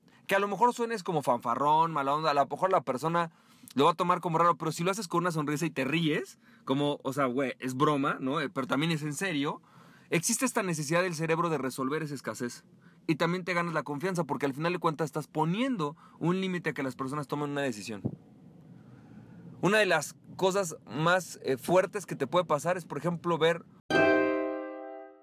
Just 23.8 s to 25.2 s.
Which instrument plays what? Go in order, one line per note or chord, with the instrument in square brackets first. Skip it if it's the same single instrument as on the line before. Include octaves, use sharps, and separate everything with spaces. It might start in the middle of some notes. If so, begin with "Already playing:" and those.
[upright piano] D#4 G4 E5 [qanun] C5 G5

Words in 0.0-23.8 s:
que a lo mejor suenes como fanfarrón, mala onda, a lo mejor la persona lo va a tomar como raro, pero si lo haces con una sonrisa y te ríes, como, o sea, güey, es broma, ¿no? Eh, pero también es en serio, existe esta necesidad del cerebro de resolver esa escasez. Y también te ganas la confianza porque al final de cuentas estás poniendo un límite a que las personas tomen una decisión. Una de las cosas más eh, fuertes que te puede pasar es, por ejemplo, ver